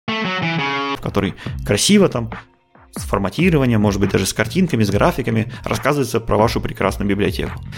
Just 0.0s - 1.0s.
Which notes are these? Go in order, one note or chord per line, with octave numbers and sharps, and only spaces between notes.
A3
F#3
E3
C#3